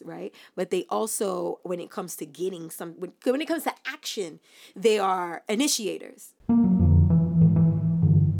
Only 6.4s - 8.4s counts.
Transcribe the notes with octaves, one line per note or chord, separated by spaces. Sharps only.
A#3
F#3
F2 D3 F3
E3
G#2 D#3
E3
G2 D3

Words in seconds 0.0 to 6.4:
Right. But they also, when it comes to getting some, when, when it comes to action, they are initiators.